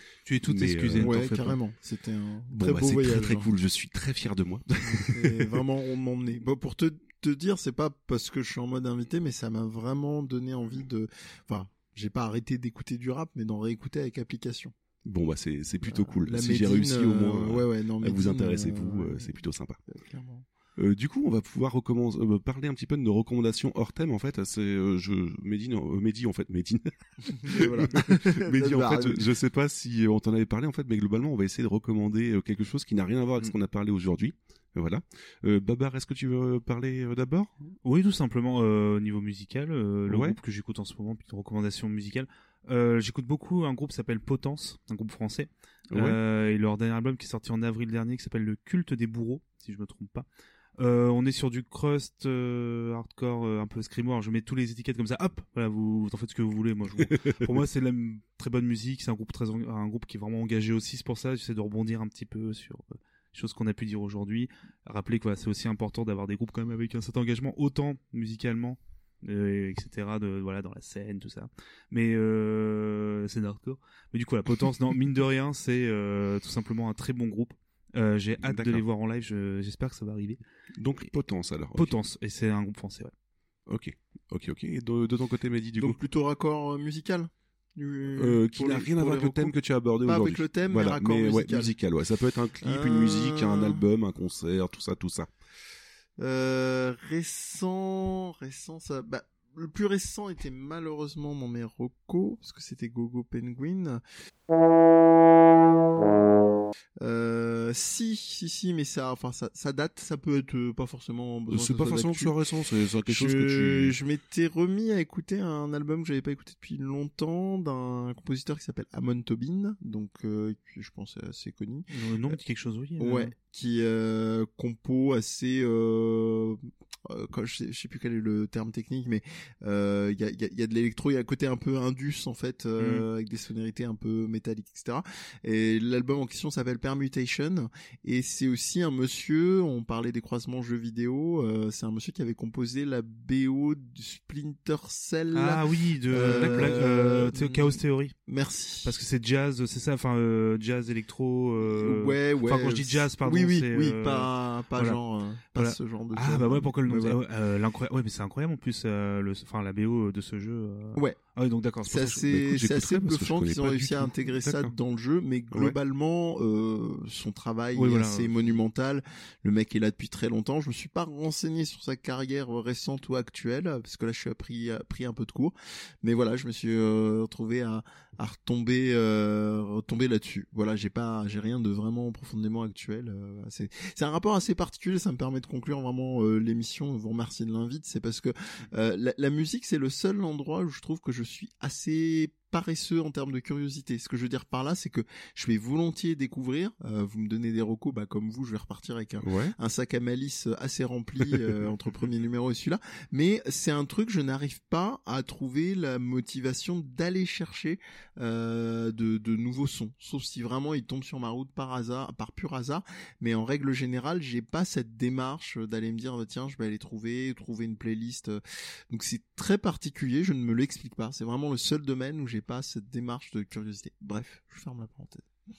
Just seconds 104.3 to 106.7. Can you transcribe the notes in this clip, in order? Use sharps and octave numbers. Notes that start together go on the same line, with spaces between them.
E3
G#2